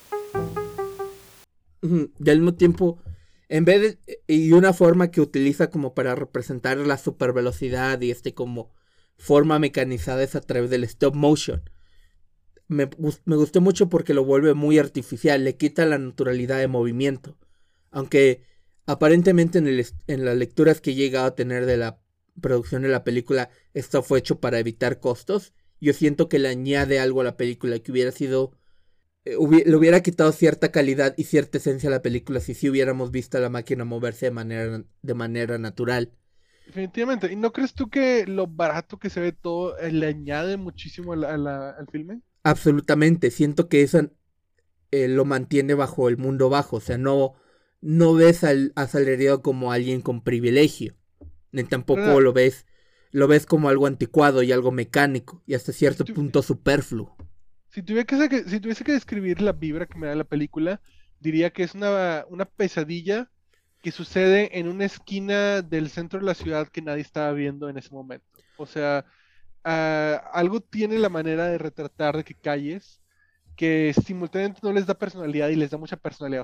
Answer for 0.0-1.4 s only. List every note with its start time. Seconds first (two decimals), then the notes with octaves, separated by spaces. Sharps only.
0.12 G#4
0.34 A#1 G#2 E3 G4
0.56 G#4
0.78 G4
0.99 G4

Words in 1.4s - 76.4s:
Y al mismo tiempo, en vez de. Y una forma que utiliza como para representar la super velocidad y este como forma mecanizada es a través del stop motion. Me, me, gustó mucho porque lo vuelve muy artificial, le quita la naturalidad de movimiento. Aunque Aparentemente en, en las lecturas que he llegado a tener de la producción de la película, esto fue hecho para evitar costos. Yo siento que le añade algo a la película que hubiera sido... Eh, le hubiera quitado cierta calidad y cierta esencia a la película si sí hubiéramos visto a la máquina moverse de manera, de manera natural. Definitivamente. ¿Y no crees tú que lo barato que se ve todo eh, le añade muchísimo al filme? Absolutamente. Siento que eso eh, lo mantiene bajo el mundo bajo. O sea, no, no ves al asalariado como alguien con privilegio, ni tampoco lo ves lo ves como algo anticuado y algo mecánico y hasta cierto punto superfluo. Si tuviese, que, describir la vibra que me da la película, diría que es una, pesadilla que sucede en una esquina del centro de la ciudad que nadie estaba viendo en ese momento. O sea, ah, algo tiene la manera de retratar de que calles que simultáneamente no les da personalidad y les da mucha personalidad.